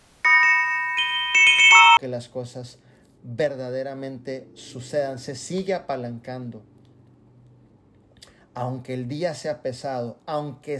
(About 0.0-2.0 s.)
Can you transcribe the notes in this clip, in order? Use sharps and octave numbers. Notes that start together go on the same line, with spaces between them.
B5 D#6 G6 A#6 C#7
C#7 E7
D#7 G7
C#7 E7
D#7 G7
C#7 E7
A#5 C#6 E6 C#7 E7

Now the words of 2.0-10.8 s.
que las cosas verdaderamente sucedan, se sigue apalancando. Aunque el día sea pesado, aunque